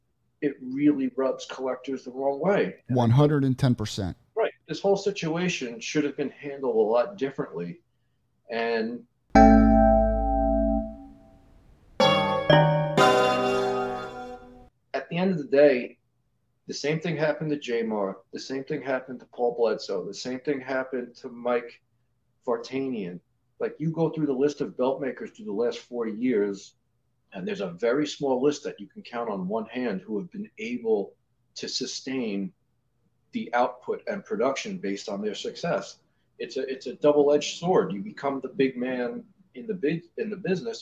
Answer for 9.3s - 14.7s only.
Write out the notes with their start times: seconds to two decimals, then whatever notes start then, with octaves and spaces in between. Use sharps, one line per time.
9.35 G#1 A3 C#4 E5 G5
12.00 G2 D#3 C5 C#5 A5
12.50 D#3 E4 D5 F#5 G5
12.97 C2 B3 C#4 D#4 G4 D#6 F6